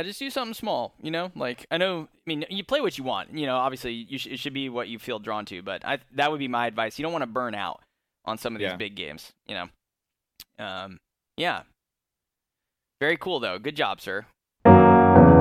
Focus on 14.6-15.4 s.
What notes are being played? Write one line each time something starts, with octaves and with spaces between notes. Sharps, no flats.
F#2 D#3 F#3 A#3
E2 C#3 E3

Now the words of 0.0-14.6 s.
Just do something small. You know, like I know. I mean, you play what you want. You know, obviously, you sh- it should be what you feel drawn to. But I, that would be my advice. You don't want to burn out on some of these yeah. big games. You know, um, yeah. Very cool though. Good job, sir.